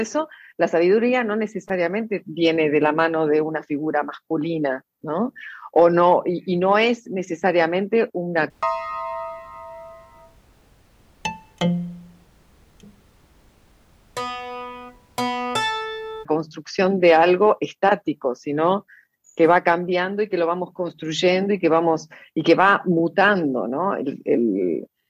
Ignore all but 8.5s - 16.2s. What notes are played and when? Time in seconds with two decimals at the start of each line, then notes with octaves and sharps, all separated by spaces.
8.63 E5 A#5 C6 D#6
11.25 A5
11.61 F3
14.17 B3
15.18 B3
15.55 A4